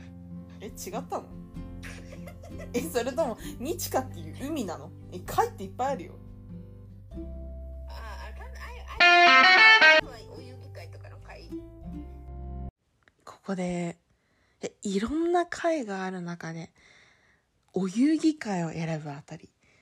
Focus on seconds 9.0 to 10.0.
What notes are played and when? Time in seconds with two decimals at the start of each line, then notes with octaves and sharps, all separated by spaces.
9.01 F4
9.27 C4
9.44 F#4
9.58 A4
9.82 D#4